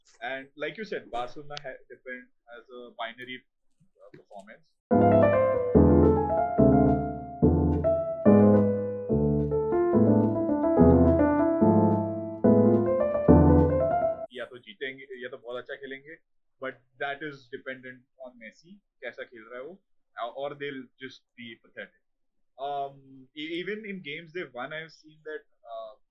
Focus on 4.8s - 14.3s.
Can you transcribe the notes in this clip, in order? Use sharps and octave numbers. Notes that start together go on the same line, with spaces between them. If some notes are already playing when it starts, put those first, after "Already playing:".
G#2 F3 G#3 B3 F5
F5
E5
D5
C5
B4
E2 D3 G#3 B3
F4
A4
G#5
E5
F5
D2 C3 G#3 E5
F5
F5
E2 D3 F3
E5
G#2 G#3 B3 D5
C5
B4
D2 D3 A3
A4
F4
A2 G#3 B3 E4
D4
E4
E4
D4
E4
E2 C3 F3 B3 G#4
F4
E4
D4
E4
G#2 F3 A3
A2 G#3 B3 E4
F4
C5
D5
D5
E2 D3 F3 D5
B4
C5
E5
F5
E5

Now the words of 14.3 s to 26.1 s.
या तो जीतेंगे या तो बहुत अच्छा खेलेंगे, but that is dependent on Messi कैसा खेल रहा है वो, uh, or they'll just be pathetic. Um, e- even in games they've won, I've seen that uh,